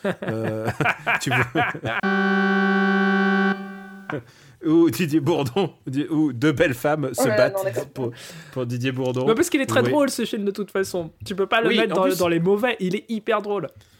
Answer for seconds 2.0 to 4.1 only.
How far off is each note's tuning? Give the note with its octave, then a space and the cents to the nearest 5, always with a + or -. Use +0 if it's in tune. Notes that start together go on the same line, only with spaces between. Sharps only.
G3 +0 F#4 +25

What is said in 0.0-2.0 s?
euh, tu vois,